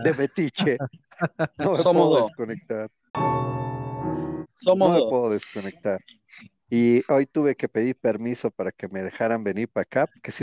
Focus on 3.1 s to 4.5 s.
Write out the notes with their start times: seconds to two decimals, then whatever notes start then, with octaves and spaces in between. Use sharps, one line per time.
3.15 E1 D#2 C#3 F#3 A5 C#6
4.01 E2 D#3 F#3